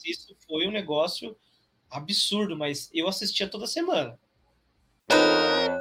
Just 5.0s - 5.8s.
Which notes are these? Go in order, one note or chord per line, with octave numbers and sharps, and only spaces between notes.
F2 D3 B3 D#4 A#4 C#5 F#6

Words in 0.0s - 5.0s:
se isso foi um negócio absurdo, mas eu assistia toda semana.